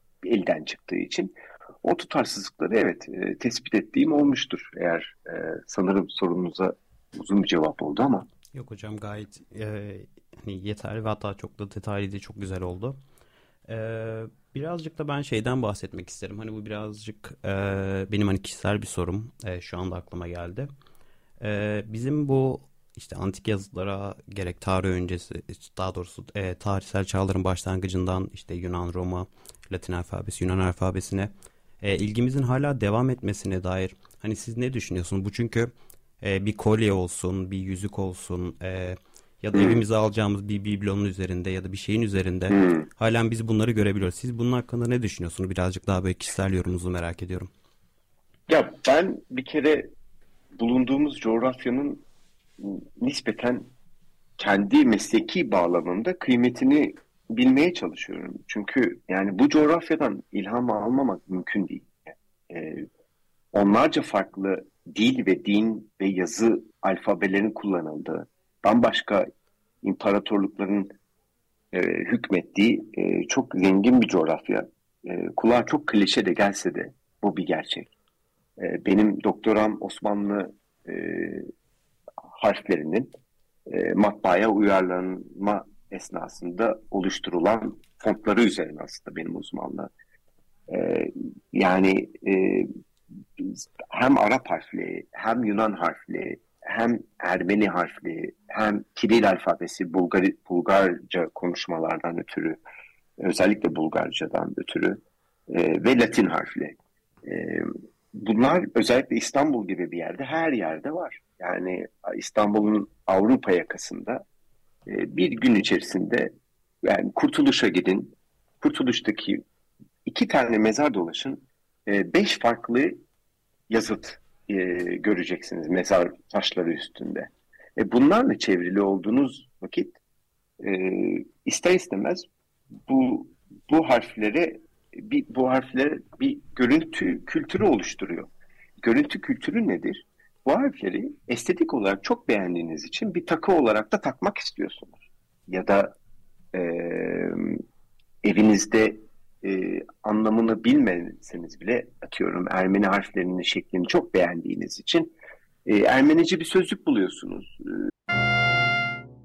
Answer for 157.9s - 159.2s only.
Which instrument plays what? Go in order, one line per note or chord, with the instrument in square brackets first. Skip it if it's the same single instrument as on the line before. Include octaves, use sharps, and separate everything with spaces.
[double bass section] C#2 B2 [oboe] F5